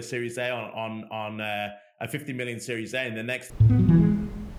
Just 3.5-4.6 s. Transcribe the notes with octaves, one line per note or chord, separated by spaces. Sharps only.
A2
B3
F#3
E3
G#3